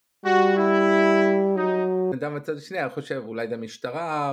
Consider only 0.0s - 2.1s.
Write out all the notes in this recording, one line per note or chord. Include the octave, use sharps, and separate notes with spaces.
G3 F#4
E4
F#3 D#4